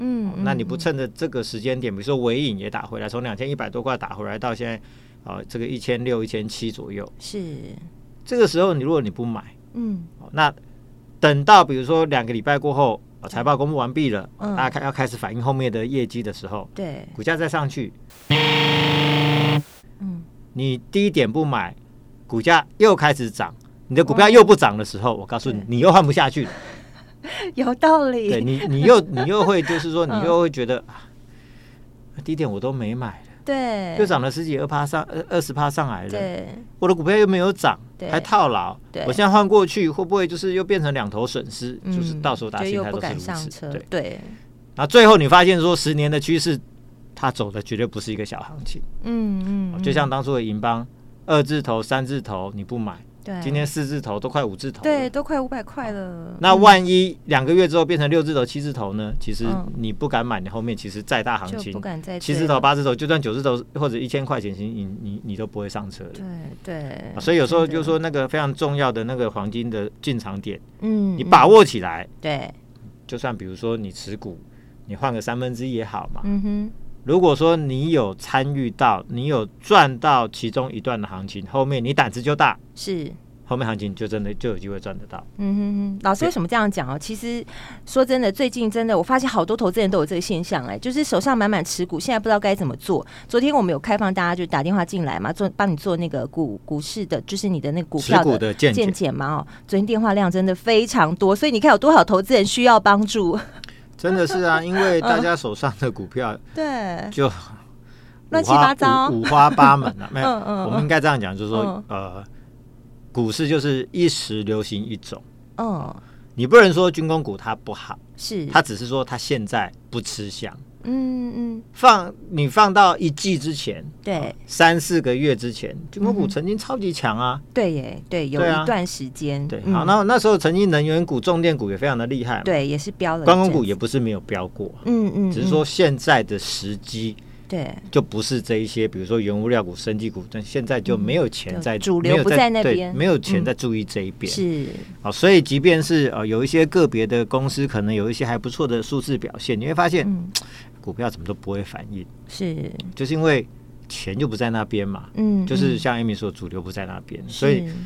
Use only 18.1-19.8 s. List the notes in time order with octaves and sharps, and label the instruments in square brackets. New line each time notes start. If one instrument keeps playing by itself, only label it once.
[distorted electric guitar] D3 A#4